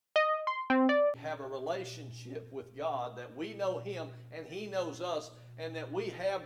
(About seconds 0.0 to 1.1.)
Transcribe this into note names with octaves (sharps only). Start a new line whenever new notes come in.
D#5
C6
C4
D5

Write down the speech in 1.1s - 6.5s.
have a relationship with God, that we know Him and He knows us, and that we have